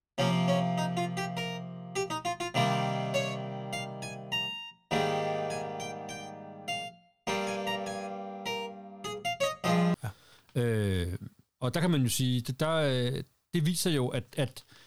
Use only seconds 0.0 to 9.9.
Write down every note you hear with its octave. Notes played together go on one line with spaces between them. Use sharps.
C3 F3 A#3 C#4
C#4
D#4
F4
G4
A#4
G4
D#4
F4
F4
C3 D#3 G3 A#3
C#5
F5
G#5
A#5
G#2 D#3 G3 A#3
G#5
G5
G5
F5
G2 G3 A#3 G5
G#5
A#5
G#5
A#4
G#4
F5
C#5
D#5
G2 F3 G#3 D#5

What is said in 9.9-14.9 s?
Ja. Øh, og der kan man jo sige, det, der, øh, det viser jo, at, at